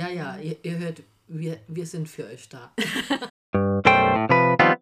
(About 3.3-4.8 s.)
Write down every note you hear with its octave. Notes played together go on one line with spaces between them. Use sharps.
G2
B1 F#2 G3 A3 C5 G5
A2
C3 F3 B4
D#3 F3 G3 B3 C4 F4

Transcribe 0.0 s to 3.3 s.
ja, ja, ihr, ihr hört, wir, wir sind für euch da.